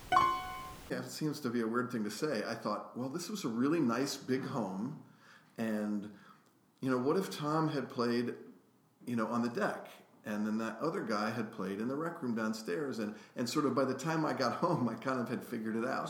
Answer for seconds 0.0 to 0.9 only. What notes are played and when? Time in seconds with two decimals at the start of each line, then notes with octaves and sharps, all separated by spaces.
0.12 F#5
0.16 C#6
0.21 C6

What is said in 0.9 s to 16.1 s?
It seems to be a weird thing to say. I thought, well, this was a really nice big home, and you know, what if Tom had played, you know, on the deck, and then that other guy had played in the rec room downstairs, and and sort of by the time I got home, I kind of had figured it out.